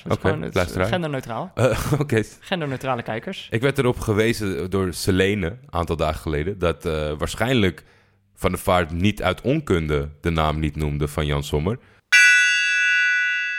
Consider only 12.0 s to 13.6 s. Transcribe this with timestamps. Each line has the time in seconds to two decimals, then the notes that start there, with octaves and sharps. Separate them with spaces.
12.12 F#6 G#6 B6 D7 E7 F7